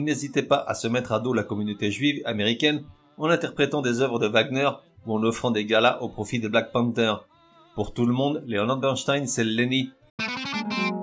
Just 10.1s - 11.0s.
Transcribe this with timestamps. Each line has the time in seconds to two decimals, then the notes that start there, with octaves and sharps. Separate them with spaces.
10.20 A3
10.28 B3
10.37 C4
10.45 C#4
10.54 G#3 A#3 D4
10.65 G#3 A#3
10.71 C4
10.76 F#3 G#3